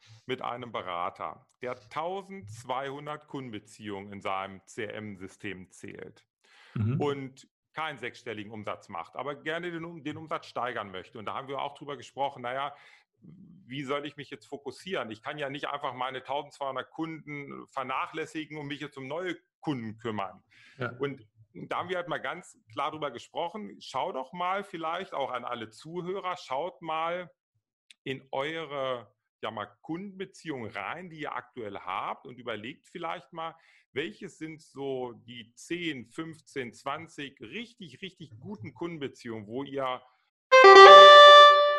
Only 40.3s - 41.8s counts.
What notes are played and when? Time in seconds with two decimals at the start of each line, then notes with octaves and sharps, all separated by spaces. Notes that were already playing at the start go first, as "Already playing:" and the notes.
40.53 C5
40.64 G4
40.75 G4
40.87 D5